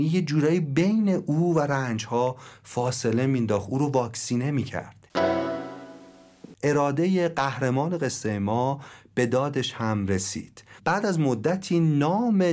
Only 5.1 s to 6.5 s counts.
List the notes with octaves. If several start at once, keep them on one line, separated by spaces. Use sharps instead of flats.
F#2 C3 C#4 E4 B4 F#5